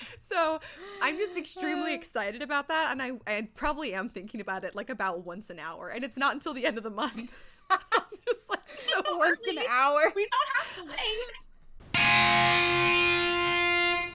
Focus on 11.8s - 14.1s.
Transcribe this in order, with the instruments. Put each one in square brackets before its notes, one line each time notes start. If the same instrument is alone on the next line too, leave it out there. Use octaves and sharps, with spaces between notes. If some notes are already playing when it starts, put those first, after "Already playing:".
[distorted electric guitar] F4 G#5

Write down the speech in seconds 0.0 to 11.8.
so I'm just extremely excited about that, and I, I probably am thinking about it like about once an hour, and it's not until the end of the month. I'm just like so Once an hour. We don't have to wait.